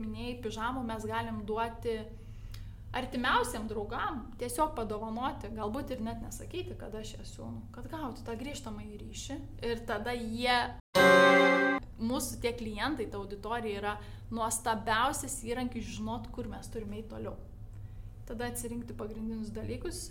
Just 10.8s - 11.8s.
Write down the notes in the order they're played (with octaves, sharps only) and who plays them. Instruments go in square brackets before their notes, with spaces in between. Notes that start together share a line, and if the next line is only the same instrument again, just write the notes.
[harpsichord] F#3 [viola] C#4 C5 [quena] G4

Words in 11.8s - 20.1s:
mūsų tie klientai, ta auditorija yra nuostabiausias įrankis žinot, kur mes turime eiti toliau. Tada atsirinkti pagrindinius dalykus